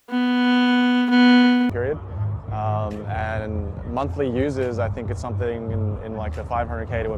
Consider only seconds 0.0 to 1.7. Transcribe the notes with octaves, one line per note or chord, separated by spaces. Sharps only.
B3
B3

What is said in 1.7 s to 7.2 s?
period. Um, and monthly users, I think it's something in, in like the 500k to a